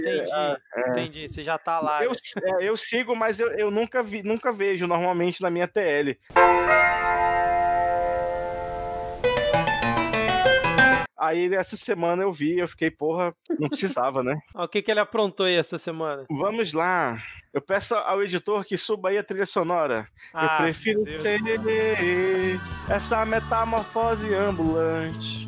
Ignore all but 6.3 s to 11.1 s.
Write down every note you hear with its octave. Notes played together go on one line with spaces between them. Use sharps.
F3 A4 B4 C5
D#5 F5
B4
D5
E3
A5
A#2
E4
A3
F#4
C5
E3
C4
E3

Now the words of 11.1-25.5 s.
Aí essa semana eu vi, eu fiquei, porra, não precisava, né? o que, que ele aprontou aí essa semana? Vamos lá. Eu peço ao editor que suba aí a trilha sonora. Ah, eu prefiro ser essa metamorfose ambulante.